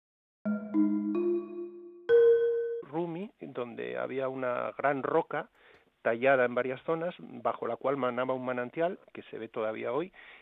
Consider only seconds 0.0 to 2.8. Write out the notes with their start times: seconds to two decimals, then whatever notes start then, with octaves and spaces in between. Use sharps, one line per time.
0.45 G#3
0.74 D#4
1.15 F4
2.09 A#4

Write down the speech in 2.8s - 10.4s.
Rumi, donde había una gran roca tallada en varias zonas, bajo la cual manaba un manantial, que se ve todavía hoy,